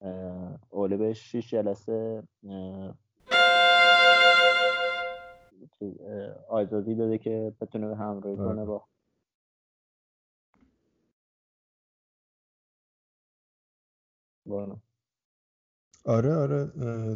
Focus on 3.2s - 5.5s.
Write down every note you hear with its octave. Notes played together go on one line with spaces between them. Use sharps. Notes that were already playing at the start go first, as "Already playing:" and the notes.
C5 F5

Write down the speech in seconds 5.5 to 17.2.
آزادی داده که بتونه به همراهی کنه با بانو آره آره